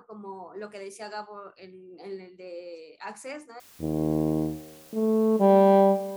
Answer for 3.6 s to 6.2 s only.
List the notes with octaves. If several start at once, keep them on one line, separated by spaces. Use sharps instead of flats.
D#2
A3
G3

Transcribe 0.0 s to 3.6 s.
Como lo que decía Gabo en, el de Access, ¿no?